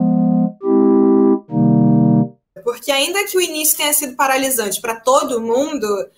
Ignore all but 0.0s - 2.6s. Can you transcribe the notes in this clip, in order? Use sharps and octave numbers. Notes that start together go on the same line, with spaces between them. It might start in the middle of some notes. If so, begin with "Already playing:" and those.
Already playing: F3 G#3 B3
G#3 C4 E4 G4
C3 D#3 G3 A#3 D#4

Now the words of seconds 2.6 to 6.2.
Porque ainda que o início tenha sido paralisante para todo mundo,